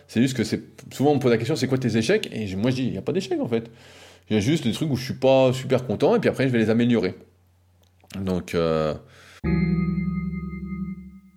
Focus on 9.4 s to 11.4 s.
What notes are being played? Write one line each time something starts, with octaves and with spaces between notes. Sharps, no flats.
C#2 E3 F#3 G3 D#6 C7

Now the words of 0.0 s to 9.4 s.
C'est juste que c'est, souvent, on me pose la question, c'est quoi tes échecs? Et moi, je dis, il n'y a pas d'échec, en fait. Il y a juste des trucs où je suis pas super content et puis après je vais les améliorer. Donc euh,